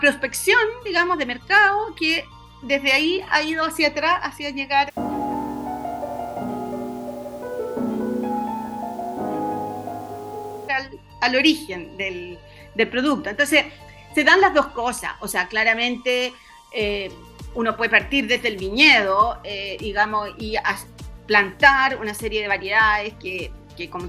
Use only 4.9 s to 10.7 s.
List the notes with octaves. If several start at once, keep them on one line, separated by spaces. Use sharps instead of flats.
C#2 B2 G#3 D4 F5
G#5
A5
F#5
F5
D5
F5
B1 B2 G#3 F5
D5
D5
D5
B4
A4
B1 B2 A3 C#4 A4
B4
G#5
A5
G#5
F5
F5
G#1 G#2 G#3 B3 F#5
G#5
G#5
F#5
F5
G#4
A4